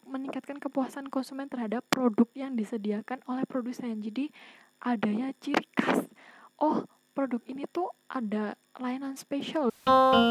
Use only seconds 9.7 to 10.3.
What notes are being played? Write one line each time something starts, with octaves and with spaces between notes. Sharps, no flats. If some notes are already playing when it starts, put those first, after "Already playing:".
C4
A#3